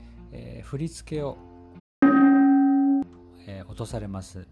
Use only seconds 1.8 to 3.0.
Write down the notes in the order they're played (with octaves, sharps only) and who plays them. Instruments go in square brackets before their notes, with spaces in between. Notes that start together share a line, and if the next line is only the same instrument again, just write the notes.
[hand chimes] C#4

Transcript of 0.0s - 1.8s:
えー、振り付けを、